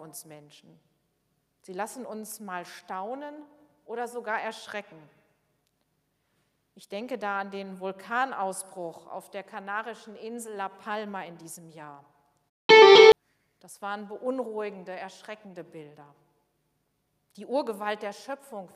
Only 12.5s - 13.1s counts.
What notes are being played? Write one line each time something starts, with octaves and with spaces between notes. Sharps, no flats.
A4
G4
A4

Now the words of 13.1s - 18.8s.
Das waren beunruhigende, erschreckende Bilder. Die Urgewalt der Schöpfung